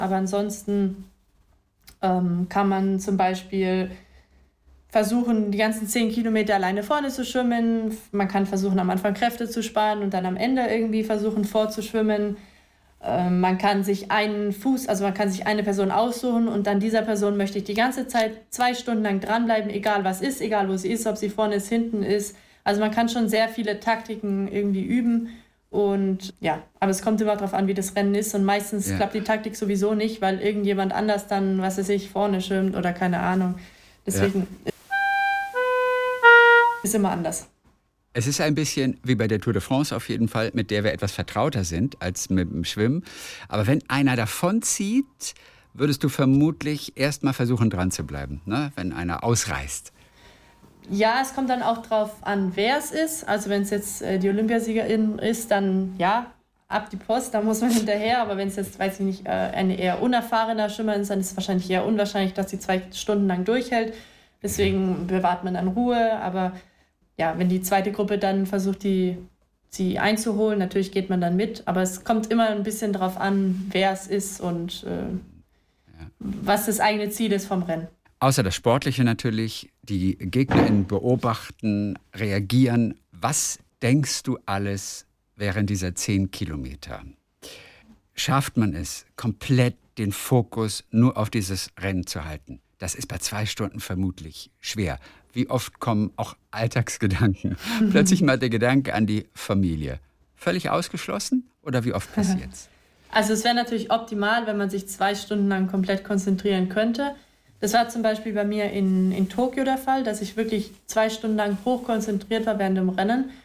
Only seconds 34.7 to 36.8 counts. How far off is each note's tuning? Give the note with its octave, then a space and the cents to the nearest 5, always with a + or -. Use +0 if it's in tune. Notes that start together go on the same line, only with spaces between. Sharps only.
G5 +15
B4 +30
A#4 +25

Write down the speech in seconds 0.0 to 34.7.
Aber ansonsten ähm, kann man zum Beispiel versuchen, die ganzen zehn Kilometer alleine vorne zu schwimmen. Man kann versuchen, am Anfang Kräfte zu sparen und dann am Ende irgendwie versuchen, vorzuschwimmen. Ähm, man kann sich einen Fuß, also man kann sich eine Person aussuchen und dann dieser Person möchte ich die ganze Zeit zwei Stunden lang dranbleiben, egal was ist, egal wo sie ist, ob sie vorne ist, hinten ist. Also man kann schon sehr viele Taktiken irgendwie üben und ja, aber es kommt immer darauf an, wie das Rennen ist. Und meistens ja. klappt die Taktik sowieso nicht, weil irgendjemand anders dann, was weiß ich, vorne schwimmt oder keine Ahnung. Deswegen ja.